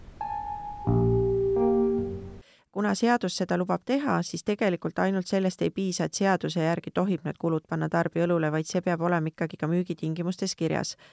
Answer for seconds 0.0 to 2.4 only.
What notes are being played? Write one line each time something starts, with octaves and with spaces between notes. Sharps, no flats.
G#5 A5
A#1 G4
A#3 G5
F#2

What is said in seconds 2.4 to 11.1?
kuna seadus seda lubab teha, siis tegelikult ainult sellest ei piisa, et seaduse järgi tohib need kulud panna tarbija õlule, vaid see peab olema ikkagi ka müügitingimustes kirjas.